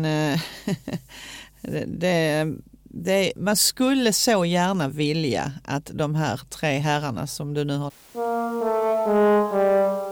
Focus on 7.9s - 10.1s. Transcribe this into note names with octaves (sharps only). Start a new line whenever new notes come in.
A#3
A3
G#3
G3